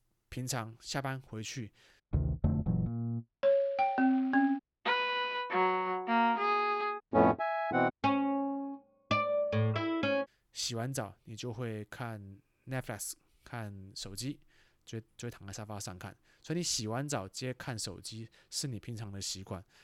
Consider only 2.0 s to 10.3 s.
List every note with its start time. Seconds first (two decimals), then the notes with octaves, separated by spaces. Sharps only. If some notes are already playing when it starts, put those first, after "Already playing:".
2.13 A1 D2 C3 D#3
2.44 E1 F2 D3 A3
2.66 F#1 A#2 E3 F#3
2.86 A#2
3.43 C#5
3.79 G5
3.98 C4
4.33 C#4
4.85 B4
5.50 F#3
6.07 A#3
6.38 G#4
7.14 F2 A2 A3 B3 C#4
7.39 E5 G#5
7.73 B2 E3 C4 F#5
8.04 C#4
9.11 D5
9.52 A2
9.76 E4
10.03 C#4